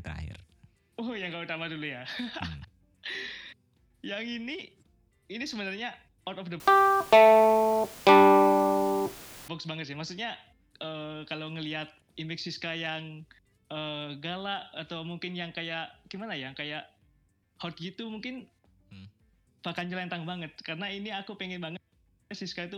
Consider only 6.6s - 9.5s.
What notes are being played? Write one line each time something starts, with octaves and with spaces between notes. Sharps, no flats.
G4
A3
G3 D4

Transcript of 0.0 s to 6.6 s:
terakhir. Oh, yang gak utama dulu ya. Hmm. yang ini ini sebenarnya out of the